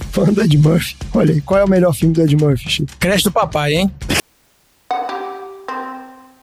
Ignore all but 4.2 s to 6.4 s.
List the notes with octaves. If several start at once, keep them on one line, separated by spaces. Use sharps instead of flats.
F#5
G4
C4